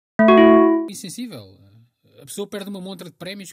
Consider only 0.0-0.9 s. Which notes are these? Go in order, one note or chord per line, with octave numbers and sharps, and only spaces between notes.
A3
F#4
E4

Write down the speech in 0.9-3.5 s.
insensível. A pessoa perde uma montra de prémios